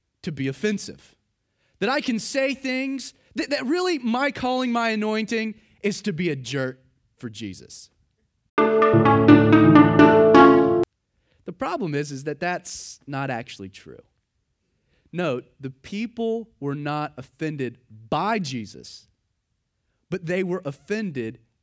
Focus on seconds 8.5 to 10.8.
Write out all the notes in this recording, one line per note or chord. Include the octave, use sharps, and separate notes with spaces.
A3 D4
D4
A2
C#4
A2 D4
D#4
E3
D4
A3 D4
C#4 F4